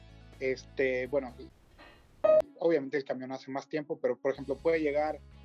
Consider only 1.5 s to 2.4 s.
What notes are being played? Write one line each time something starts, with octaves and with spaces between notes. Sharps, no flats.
D#5